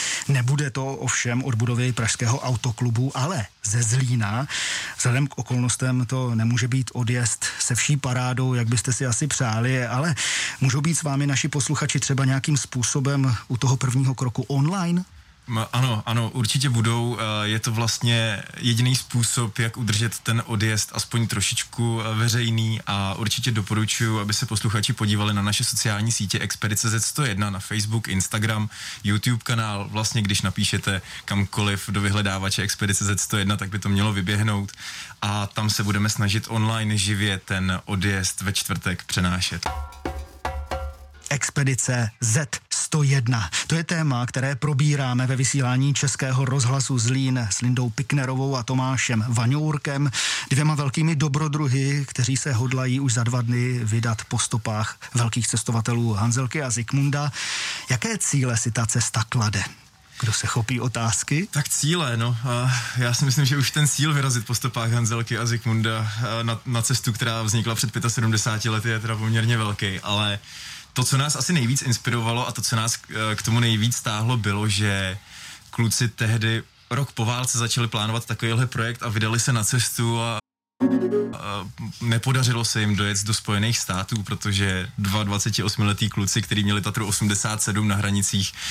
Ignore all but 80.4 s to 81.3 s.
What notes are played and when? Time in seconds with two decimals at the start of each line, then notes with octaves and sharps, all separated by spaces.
80.80 A#2 F#3 C4 C#4
80.91 C4
81.01 F#4
81.11 G#4